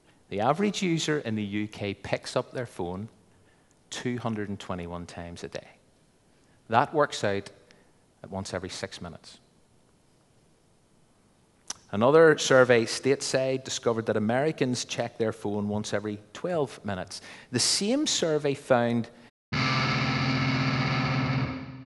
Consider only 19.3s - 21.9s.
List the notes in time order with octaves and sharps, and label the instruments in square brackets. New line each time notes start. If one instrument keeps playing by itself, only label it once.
[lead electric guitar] D2 C3